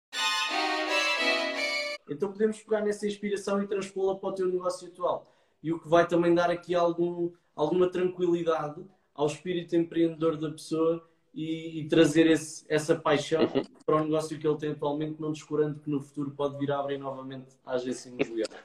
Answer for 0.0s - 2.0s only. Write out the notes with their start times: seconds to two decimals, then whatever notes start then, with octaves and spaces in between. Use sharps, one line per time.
0.14 A5 C6 D#6 F#6 A6 A#6
0.50 D#4 F#4 G4 D#5 F5
0.86 C#5 D5 B5 C6 E6
1.18 B3 C#4 E4 F#4 D#5 E5
1.55 D5 C#7 D7